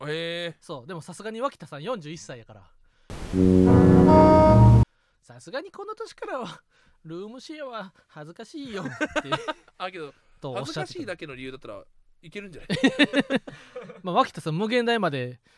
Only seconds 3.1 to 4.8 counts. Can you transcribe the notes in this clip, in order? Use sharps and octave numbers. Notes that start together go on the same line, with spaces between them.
F#2
E2 B2 B3
E2 G#2 D#4
C2 A#2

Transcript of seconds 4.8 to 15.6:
さすがにこの年からはルームシェアは恥ずかしいよってあけどとおっ恥ずかしゃってしいだけの理由だったらいけるんじゃない？まあ脇田さん無限大まで